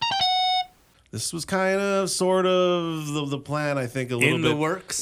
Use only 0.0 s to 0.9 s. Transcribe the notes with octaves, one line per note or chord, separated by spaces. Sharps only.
A#5
G5
F#5